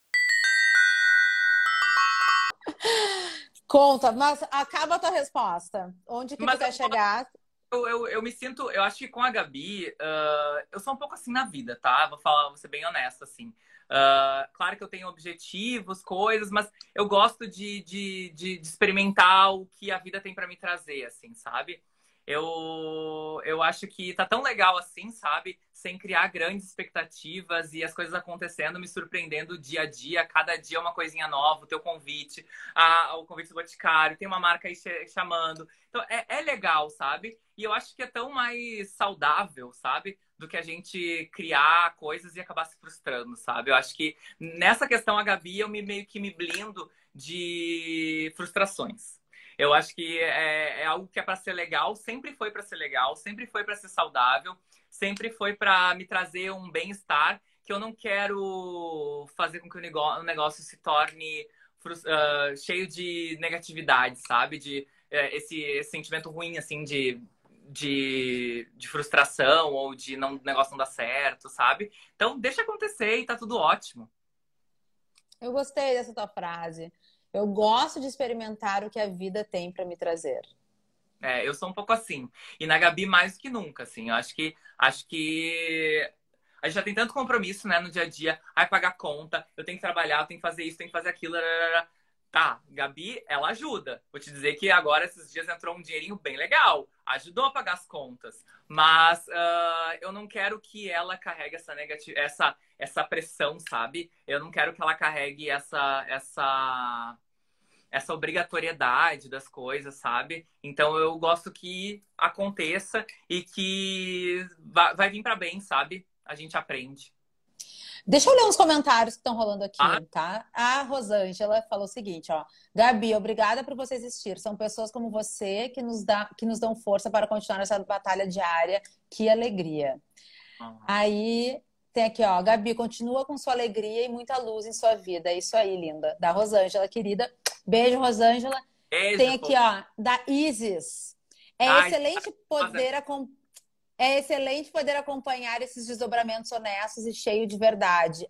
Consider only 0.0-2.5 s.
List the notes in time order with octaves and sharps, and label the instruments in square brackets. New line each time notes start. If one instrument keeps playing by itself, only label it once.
[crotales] B6
A#6
G6
F#6
E6
D6
C#6
E6
D6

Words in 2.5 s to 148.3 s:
Conta, mas acaba a tua resposta. Onde que mas tu quer chegar? Eu, eu, eu, me sinto, eu acho que com a Gabi, uh, eu sou um pouco assim na vida, tá? Vou falar, vou ser bem honesta, assim. Uh, claro que eu tenho objetivos, coisas, mas eu gosto de, de, de, de experimentar o que a vida tem para me trazer, assim, sabe? Eu, eu acho que tá tão legal assim, sabe? Sem criar grandes expectativas e as coisas acontecendo, me surpreendendo dia a dia, cada dia uma coisinha nova, o teu convite, a, o convite do Boticário, tem uma marca aí chamando. Então é, é legal, sabe? E eu acho que é tão mais saudável, sabe? Do que a gente criar coisas e acabar se frustrando, sabe? Eu acho que nessa questão, a Gabi, eu me, meio que me blindo de frustrações. Eu acho que é, é algo que é para ser legal, sempre foi para ser legal, sempre foi para ser saudável, sempre foi para me trazer um bem-estar que eu não quero fazer com que o negócio, se torne uh, cheio de negatividade, sabe? De uh, esse, esse, sentimento ruim, assim, de, de, de frustração ou de não, o negócio não dar certo, sabe? Então, deixa acontecer e tá tudo ótimo. Eu gostei dessa tua frase. Eu gosto de experimentar o que a vida tem para me trazer. É, eu sou um pouco assim. E na Gabi mais que nunca, assim. Eu acho que acho que a gente já tem tanto compromisso, né, no dia a dia. Ai, pagar conta, eu tenho que trabalhar, eu tenho que fazer isso, tenho que fazer aquilo. Tá, Gabi, ela ajuda. Vou te dizer que agora, esses dias, entrou um dinheirinho bem legal. Ajudou a pagar as contas. Mas uh, eu não quero que ela carregue essa negativa, essa, essa pressão, sabe? Eu não quero que ela carregue essa, essa, essa obrigatoriedade das coisas, sabe? Então eu gosto que aconteça e que vai, vir para bem, sabe? A gente aprende. Deixa eu ler uns comentários que estão rolando aqui, ah. tá? A Rosângela falou o seguinte, ó. Gabi, obrigada por você existir. São pessoas como você que nos, dá, que nos dão força para continuar essa batalha diária. Que alegria. Uhum. Aí tem aqui, ó. Gabi, continua com sua alegria e muita luz em sua vida. É isso aí, linda. Da Rosângela, querida. Beijo, Rosângela. Beijo, tem aqui, pô. ó, da Isis. É Ai, excelente poder acompanhar é excelente poder acompanhar esses desdobramentos honestos e cheio de verdade.